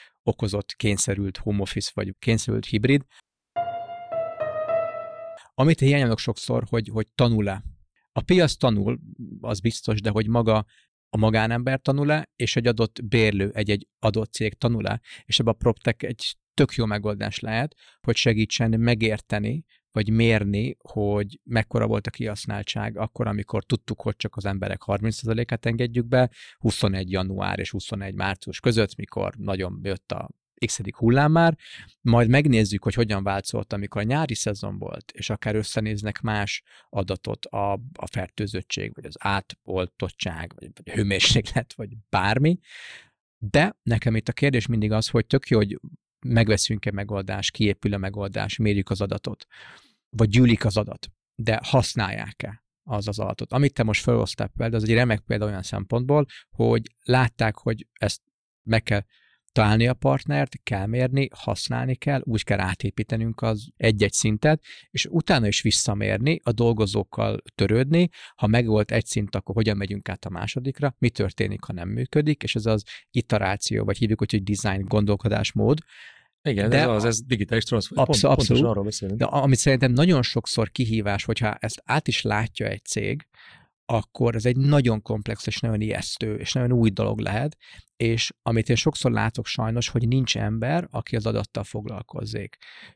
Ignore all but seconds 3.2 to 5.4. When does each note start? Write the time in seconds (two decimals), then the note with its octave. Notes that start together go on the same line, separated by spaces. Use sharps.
3.56 F5
4.12 E5
4.40 D#5
4.68 E5